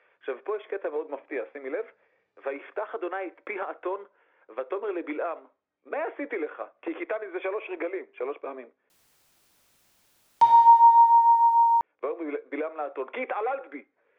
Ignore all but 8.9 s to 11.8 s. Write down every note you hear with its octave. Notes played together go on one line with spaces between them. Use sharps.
A#5